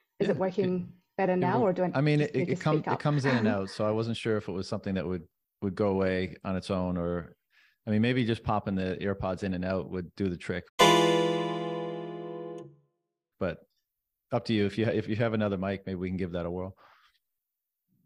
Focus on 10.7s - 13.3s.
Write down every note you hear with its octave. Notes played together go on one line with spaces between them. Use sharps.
E3 G#3 D4 F4 B4 C6